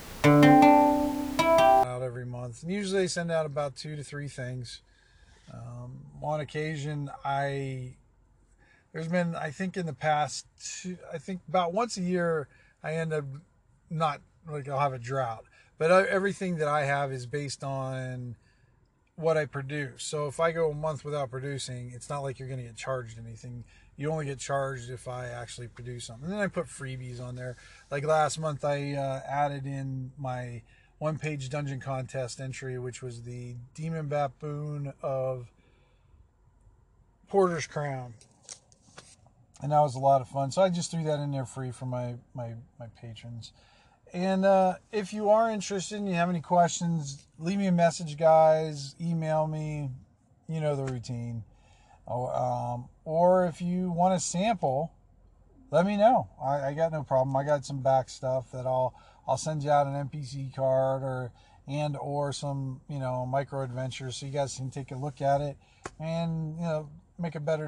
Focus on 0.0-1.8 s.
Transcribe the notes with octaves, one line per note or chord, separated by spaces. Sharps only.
D3
C4
D4
E4
G4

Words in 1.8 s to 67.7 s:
out every month. And usually I send out about two to three things. Um, on occasion, I there's been I think in the past two, I think about once a year I end up not like I'll have a drought, but everything that I have is based on what I produce. So if I go a month without producing, it's not like you're going to get charged anything. You only get charged if I actually produce something. And then I put freebies on there. Like last month, I uh, added in my one page dungeon contest entry, which was the Demon Baboon of Porter's Crown. And that was a lot of fun. So I just threw that in there free for my, my, my patrons. And uh, if you are interested and you have any questions, leave me a message, guys. Email me. You know the routine. Oh, um, or if you want a sample, let me know. I, I, got no problem. I got some back stuff that I'll I'll send you out an NPC card or and or some you know micro adventures so you guys can take a look at it and you know make a better